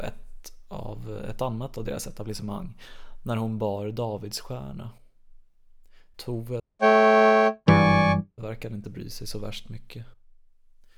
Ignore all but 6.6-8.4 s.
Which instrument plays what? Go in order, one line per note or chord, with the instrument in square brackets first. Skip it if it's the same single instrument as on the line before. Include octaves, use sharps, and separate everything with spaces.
[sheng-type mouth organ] A3 C#5 G5
[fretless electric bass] F#1 G2 E3 [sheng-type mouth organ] D5 G#5 C#6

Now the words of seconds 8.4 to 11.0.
verkade inte bry sig så värst mycket.